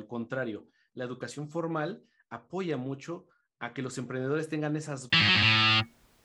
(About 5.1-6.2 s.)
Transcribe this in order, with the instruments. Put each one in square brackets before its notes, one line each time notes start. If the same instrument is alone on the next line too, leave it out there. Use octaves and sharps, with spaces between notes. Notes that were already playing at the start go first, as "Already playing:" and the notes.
[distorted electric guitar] E3
G#2
F#3
G#2
A2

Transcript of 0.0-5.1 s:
al contrario, la educación formal apoya mucho a que los emprendedores tengan esas